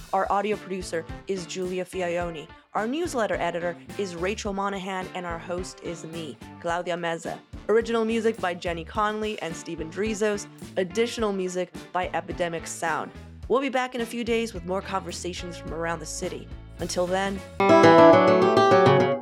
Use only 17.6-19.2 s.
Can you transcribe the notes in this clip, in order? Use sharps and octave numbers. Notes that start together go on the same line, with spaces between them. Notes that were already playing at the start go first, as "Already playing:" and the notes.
Already playing: G3
E4
E3
D4
F#3
A3
G4
G4
F#3
C#3
C#3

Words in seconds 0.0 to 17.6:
Our audio producer is Julia Fiaioni. Our newsletter editor is Rachel Monahan, and our host is me, Claudia Meza. Original music by Jenny Conley and Stephen Drizos. Additional music by Epidemic Sound. We'll be back in a few days with more conversations from around the city. Until then,